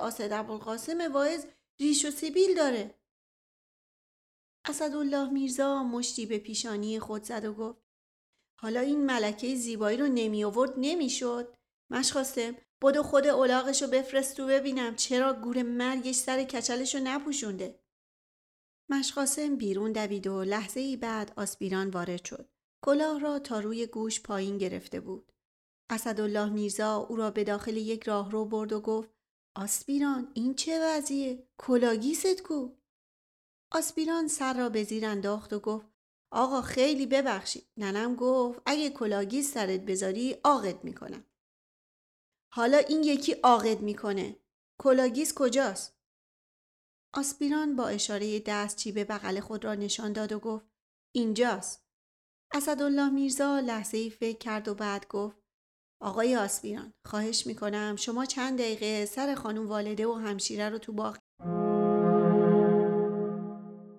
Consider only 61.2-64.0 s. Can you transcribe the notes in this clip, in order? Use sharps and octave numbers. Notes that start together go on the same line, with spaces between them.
F3 G#3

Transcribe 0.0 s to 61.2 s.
آسد ابوالقاسم واعظ ریش و سیبیل داره. اسدالله میرزا مشتی به پیشانی خود زد و گفت حالا این ملکه زیبایی رو نمی آورد نمی‌شد مش‌قاسم بدو خود الاغش رو بفرست تو ببینم چرا گور مرگش سر کچلش رو نپوشونده مش‌قاسم بیرون دوید و لحظه ای بعد آسپیران وارد شد. کلاه را تا روی گوش پایین گرفته بود. اسدالله میرزا او را به داخل یک راهرو برد و گفت آسپیران این چه وضعیه؟ کلاه‌گیست کو؟ آسپیران سر را به زیر انداخت و گفت آقا خیلی ببخشید ننم گفت اگه کلاه‌گیس سرت بذاری عاقت می‌کنم حالا این یکی آقد می‌کنه کلاگیس کجاست؟ آسپیران با اشاره دست به بغل خود را نشان داد و گفت اینجاست. اسدالله میرزا لحظه ای فکر کرد و بعد گفت آقای آسپیران خواهش می‌کنم شما چند دقیقه سر خانم والده و همشیره رو تو باغ